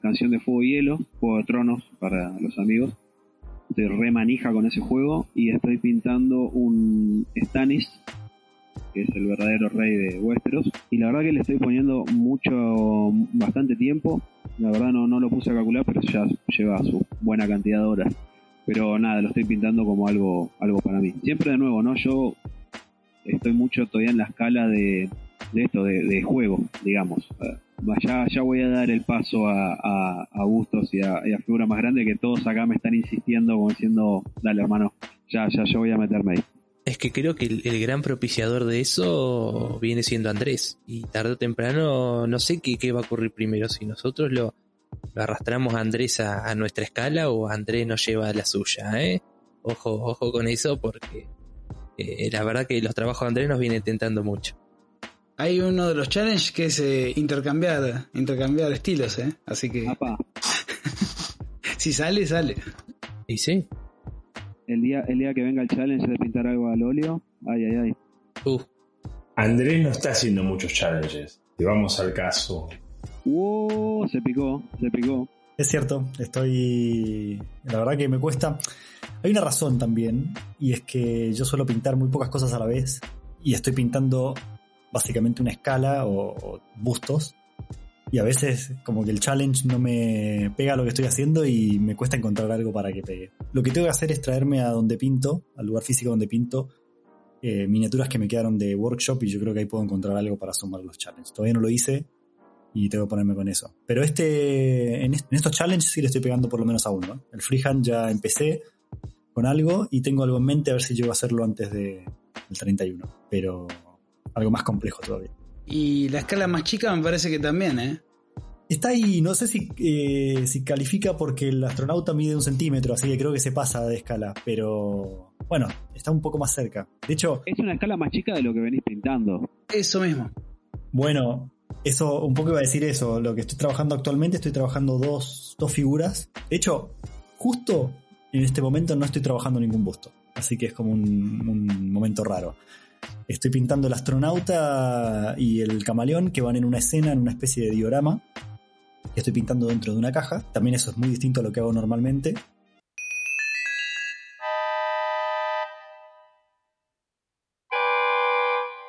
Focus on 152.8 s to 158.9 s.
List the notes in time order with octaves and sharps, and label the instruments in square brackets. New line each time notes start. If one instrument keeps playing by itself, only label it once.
[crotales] D#7
D#7
E7
A6
B6
G#6
F7
G#6
[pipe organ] D#5 G5 A5 B5
[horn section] B4 D5 G5 G#5 C6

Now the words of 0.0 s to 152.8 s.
Canción de Fuego y Hielo, Juego de Tronos para los amigos. Estoy re manija con ese juego y estoy pintando un Stannis, que es el verdadero rey de Westeros. Y la verdad que le estoy poniendo mucho, bastante tiempo. La verdad no, no lo puse a calcular, pero ya lleva su buena cantidad de horas. Pero nada, lo estoy pintando como algo, algo para mí. Siempre de nuevo, ¿no? Yo estoy mucho todavía en la escala de, de esto, de, de juego, digamos. Eh, Ya, ya voy a dar el paso a, a, gustos y a, figuras más grandes que todos acá me están insistiendo como diciendo, dale hermano, ya, ya, yo voy a meterme ahí. Es que creo que el, el gran propiciador de eso viene siendo Andrés. Y tarde o temprano, no sé qué, qué va a ocurrir primero, si nosotros lo, lo arrastramos a Andrés a, a nuestra escala o Andrés nos lleva a la suya, ¿eh? Ojo, ojo con eso porque eh, la verdad que los trabajos de Andrés nos vienen tentando mucho. Hay uno de los challenges que es eh, intercambiar, intercambiar estilos, ¿eh? Así que Apa, si sale, sale. Y sí, el día, el día que venga el challenge de pintar algo al óleo, ay, ay, ay. uh, Andrés no está haciendo muchos challenges. Te vamos al caso. ¡Wow! Se picó, se picó. Es cierto, estoy. La verdad que me cuesta. Hay una razón también, y es que yo suelo pintar muy pocas cosas a la vez, y estoy pintando básicamente una escala o, bustos, y a veces como que el challenge no me pega lo que estoy haciendo y me cuesta encontrar algo para que pegue. Lo que tengo que hacer es traerme a donde pinto, al lugar físico donde pinto, eh, miniaturas que me quedaron de workshop y yo creo que ahí puedo encontrar algo para sumar los challenges. Todavía no lo hice, y tengo que ponerme con eso. Pero este, en, est- en estos challenges sí le estoy pegando por lo menos a uno. El freehand ya empecé con algo y tengo algo en mente a ver si llego a hacerlo antes de, del 31. Pero algo más complejo todavía. Y la escala más chica me parece que también, ¿eh? Está ahí, no sé si, eh, si califica porque el astronauta mide un centímetro, así que creo que se pasa de escala, pero bueno, está un poco más cerca. De hecho, Es una escala más chica de lo que venís pintando. Eso mismo. Bueno, eso, un poco iba a decir eso. Lo que estoy trabajando actualmente, estoy trabajando dos, dos figuras. De hecho, justo en este momento no estoy trabajando ningún busto. Así que es como un, un momento raro. Estoy pintando el astronauta y el camaleón que van en una escena, en una especie de diorama. Estoy pintando dentro de una caja. También eso es muy distinto a lo que hago normalmente.